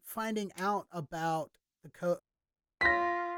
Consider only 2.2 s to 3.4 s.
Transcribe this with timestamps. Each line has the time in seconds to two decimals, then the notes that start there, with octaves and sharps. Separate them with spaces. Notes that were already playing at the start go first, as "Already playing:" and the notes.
2.81 F4 A#6 B6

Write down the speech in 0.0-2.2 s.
finding out about the co-